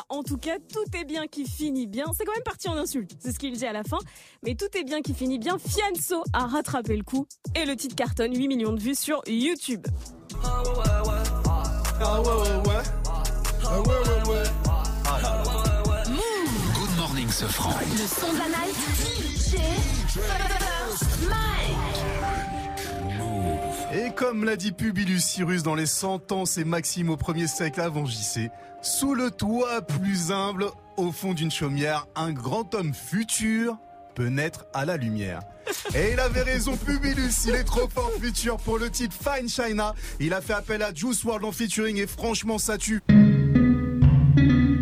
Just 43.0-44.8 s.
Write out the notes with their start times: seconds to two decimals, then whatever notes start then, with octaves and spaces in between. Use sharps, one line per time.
43.09 D#2 C#3 G#3
43.55 B3
44.02 D#2 C#3
44.37 C#4
44.49 B3